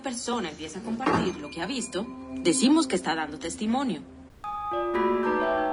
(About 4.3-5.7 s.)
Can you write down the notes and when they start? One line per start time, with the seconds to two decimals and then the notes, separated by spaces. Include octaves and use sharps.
4.44 G#5 D#6
4.71 F4 D5
4.94 A3 A#3 F#4 G#4 B5 B6
5.23 D#4 B4 A5 A#5 D6 G6
5.40 C#5 E5 G5
5.57 D#4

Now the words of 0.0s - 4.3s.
persona empieza a compartir lo que ha visto, decimos que está dando testimonio.